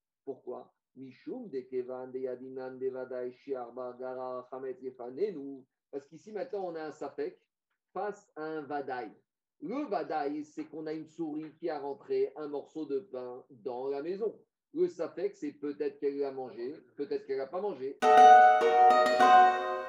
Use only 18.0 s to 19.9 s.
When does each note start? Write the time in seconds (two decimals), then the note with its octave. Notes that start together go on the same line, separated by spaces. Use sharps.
18.02 A4 D#5 F#5
18.17 F#5
18.61 F#4 A#4 D#5
18.90 D#5
19.06 D#5
19.19 F#4 C5 D#5 F#5